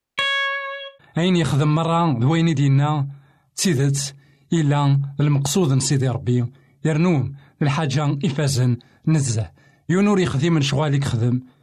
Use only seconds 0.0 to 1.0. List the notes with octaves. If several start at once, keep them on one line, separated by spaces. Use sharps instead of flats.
C#5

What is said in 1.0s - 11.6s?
أين يخدم مرة ذوين دينا تيدت إلا المقصود سيدي ربي. يرنوم الحاجة إفازن نزه. يونور يخدم من شغالك خدم